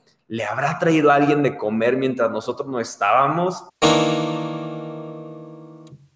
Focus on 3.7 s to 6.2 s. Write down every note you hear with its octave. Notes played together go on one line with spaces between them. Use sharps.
D#3 E3 A#3 D4 E4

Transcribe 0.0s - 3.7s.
¿Le habrá traído alguien de comer mientras nosotros no estábamos?